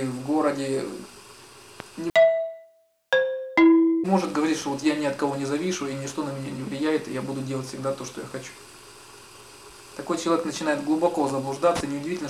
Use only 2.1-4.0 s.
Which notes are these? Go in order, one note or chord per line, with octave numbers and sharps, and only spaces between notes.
E5
C5
E4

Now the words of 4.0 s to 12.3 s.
может говорить, что вот я ни от кого не завишу, и ничто на меня не влияет, и я буду делать всегда то, что я хочу. Такой человек начинает глубоко заблуждаться, неудивительно,